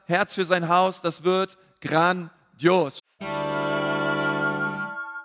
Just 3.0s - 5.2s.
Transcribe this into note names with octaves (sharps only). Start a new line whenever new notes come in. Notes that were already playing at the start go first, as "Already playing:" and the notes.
D2 G3 E4 D5 A5 C#6 F6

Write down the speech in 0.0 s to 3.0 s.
Herz für sein Haus. Das wird grandios.